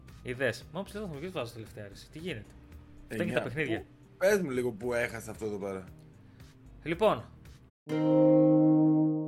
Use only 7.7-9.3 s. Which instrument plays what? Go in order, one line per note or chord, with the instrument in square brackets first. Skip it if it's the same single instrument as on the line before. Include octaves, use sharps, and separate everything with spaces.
[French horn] D#3 [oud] C4 A#4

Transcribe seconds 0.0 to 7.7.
Ιδέες. Μα ψηλή βαθμολογία βάζω τελευταία αρέσει. Τι γίνεται; Αυτά είναι τα παιχνίδια. Πες μου λίγο που έχασε αυτό εδώ πέρα. Λοιπόν,